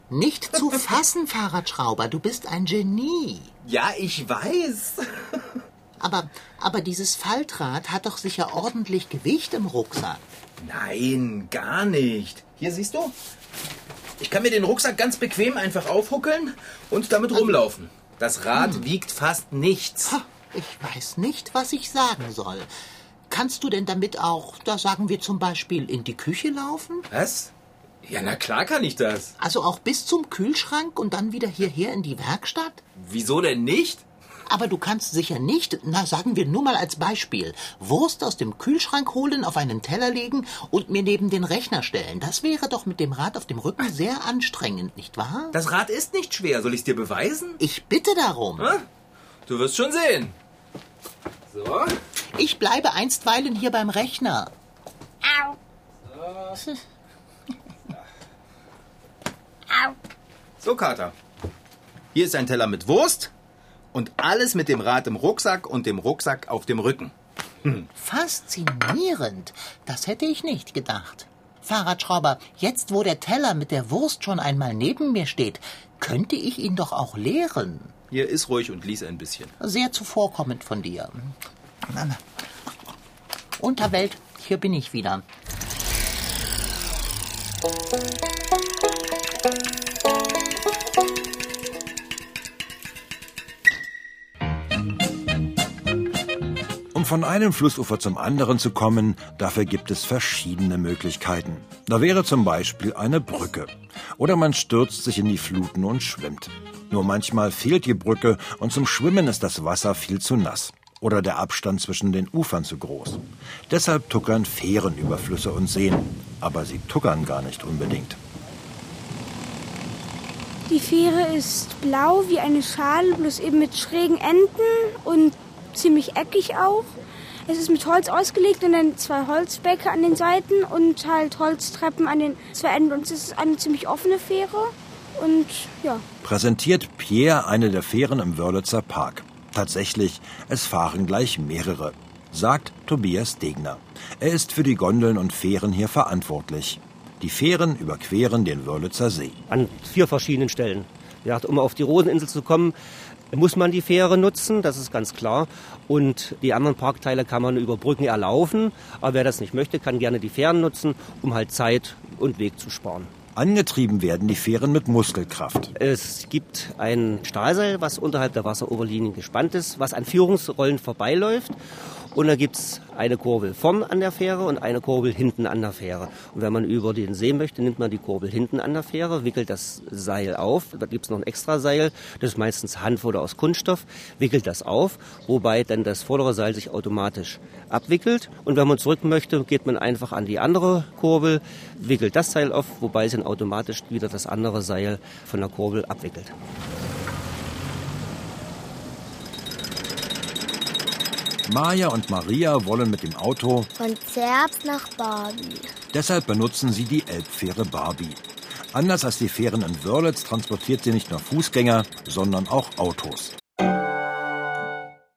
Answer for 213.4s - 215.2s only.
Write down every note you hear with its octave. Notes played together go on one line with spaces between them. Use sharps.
F#2 D3 F#3 D#4 C5 F#5 G5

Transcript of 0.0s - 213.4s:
Nicht zu fassen, Fahrradschrauber. Du bist ein Genie. Ja, ich weiß. Aber, aber dieses Faltrad hat doch sicher ordentlich Gewicht im Rucksack. Nein, gar nicht. Hier siehst du? Ich kann mir den Rucksack ganz bequem einfach aufhuckeln und damit rumlaufen. Das Rad wiegt fast nichts. Ich weiß nicht, was ich sagen soll. Kannst du denn damit auch, da sagen wir zum Beispiel, in die Küche laufen? Was? Ja, na klar kann ich das. Also auch bis zum Kühlschrank und dann wieder hierher in die Werkstatt? Wieso denn nicht? Aber du kannst sicher nicht, na sagen wir nur mal als Beispiel, Wurst aus dem Kühlschrank holen, auf einen Teller legen und mir neben den Rechner stellen. Das wäre doch mit dem Rad auf dem Rücken sehr anstrengend, nicht wahr? Das Rad ist nicht schwer. Soll ich es dir beweisen? Ich bitte darum. Hm? Du wirst schon sehen. So. Ich bleibe einstweilen hier beim Rechner. So, Kater. Hier ist ein Teller mit Wurst und alles mit dem Rad im Rucksack und dem Rucksack auf dem Rücken. Faszinierend. Das hätte ich nicht gedacht. Fahrradschrauber, jetzt wo der Teller mit der Wurst schon einmal neben mir steht, könnte ich ihn doch auch leeren. Hier ist ruhig und lies ein bisschen. Sehr zuvorkommend von dir. Unterwelt, hier bin ich wieder. Von einem Flussufer zum anderen zu kommen, dafür gibt es verschiedene Möglichkeiten. Da wäre zum Beispiel eine Brücke. Oder man stürzt sich in die Fluten und schwimmt. Nur manchmal fehlt die Brücke und zum Schwimmen ist das Wasser viel zu nass. Oder der Abstand zwischen den Ufern zu groß. Deshalb tuckern Fähren über Flüsse und Seen. Aber sie tuckern gar nicht unbedingt. Die Fähre ist blau wie eine Schale, bloß eben mit schrägen Enden und ziemlich eckig auch. Es ist mit Holz ausgelegt und dann zwei Holzbäcke an den Seiten und halt Holztreppen an den zwei Enden. Und es ist eine ziemlich offene Fähre. Und ja, Präsentiert Pierre eine der Fähren im Wörlitzer Park. Tatsächlich, es fahren gleich mehrere, sagt Tobias Degner. Er ist für die Gondeln und Fähren hier verantwortlich. Die Fähren überqueren den Wörlitzer See. an vier verschiedenen Stellen. Ja, um auf die Roseninsel zu kommen, muss man die Fähre nutzen, das ist ganz klar. Und die anderen Parkteile kann man über Brücken erlaufen. Aber wer das nicht möchte, kann gerne die Fähren nutzen, um halt Zeit und Weg zu sparen. Angetrieben werden die Fähren mit Muskelkraft. Es gibt ein Stahlseil, was unterhalb der Wasseroberlinie gespannt ist, was an Führungsrollen vorbeiläuft. Und da gibt's eine Kurbel vorn an der Fähre und eine Kurbel hinten an der Fähre. Und wenn man über den See möchte, nimmt man die Kurbel hinten an der Fähre, wickelt das Seil auf. Da gibt's noch ein extra Seil, das ist meistens Hanf oder aus Kunststoff, wickelt das auf, wobei dann das vordere Seil sich automatisch abwickelt. Und wenn man zurück möchte, geht man einfach an die andere Kurbel, wickelt das Seil auf, wobei es dann automatisch wieder das andere Seil von der Kurbel abwickelt. Maja und Maria wollen mit dem Auto, Von Zerbst nach Barbie. deshalb benutzen sie die Elbfähre Barbie. Anders als die Fähren in Wörlitz transportiert sie nicht nur Fußgänger, sondern auch Autos.